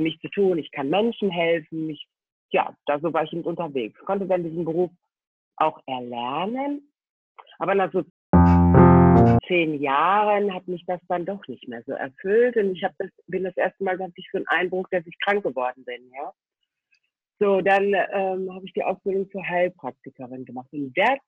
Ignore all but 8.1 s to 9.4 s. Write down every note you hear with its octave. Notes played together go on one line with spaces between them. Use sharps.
F2
C3 F3
A#2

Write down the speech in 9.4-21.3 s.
zehn Jahren hat mich das dann doch nicht mehr so erfüllt. Und ich hab das, bin das erste Mal, hatte ich so einen Eindruck, dass ich krank geworden bin, ja. So, dann ähm, habe ich die Ausbildung zur Heilpraktikerin gemacht. In der